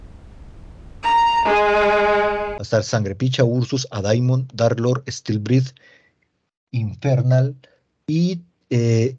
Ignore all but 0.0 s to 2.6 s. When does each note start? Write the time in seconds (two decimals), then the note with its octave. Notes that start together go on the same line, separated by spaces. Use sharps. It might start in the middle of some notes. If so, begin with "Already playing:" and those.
1.03 A#5
1.45 G#3